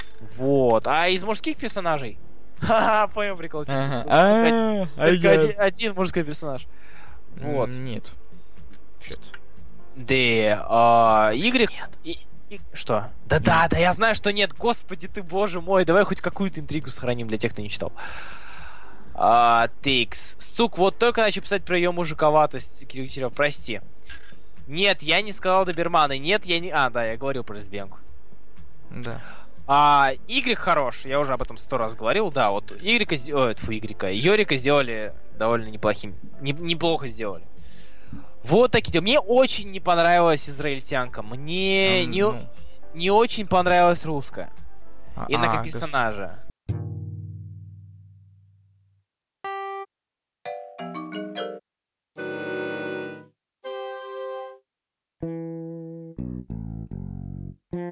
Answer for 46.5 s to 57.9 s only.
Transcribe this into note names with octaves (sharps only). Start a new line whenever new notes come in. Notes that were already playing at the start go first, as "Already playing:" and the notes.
G2 A#2 D#3
G4
B4 D5 F5 F#5
F3 B3 G4 E5 F5
D#4 C#6 D6
G3 D#4 G#4 D#5
G4 A4 A#4 C5 D5 F5
A2 D#3 F#3 D4 F#4 B4
G4 C5
E3
B1
A1
F#1
F3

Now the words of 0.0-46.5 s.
Вот. А из мужских персонажей? Ха-ха, понял прикол. Ага. только один- А, один, мужской персонаж. Вот. Нет. Чё-то. D, а, Y... И- и- что? Да-да, да, я знаю, что нет. Господи ты, боже мой, давай хоть какую-то интригу сохраним для тех, кто не читал. А, Тикс. Сук, вот только начал писать про ее мужиковатость, Кирилл Китерев, прости. Нет, я не сказал доберманы. Нет, я не... А, да, я говорил про лесбиянку. Да. А, Y хорош, я уже об этом сто раз говорил, да, вот сде- ой, фу, Y, Йорика сделали довольно неплохим, не- неплохо сделали. Вот такие дела. Мне очень не понравилась израильтянка. Мне М, не, ну, не очень понравилась русская. а- Именно а, как персонажа.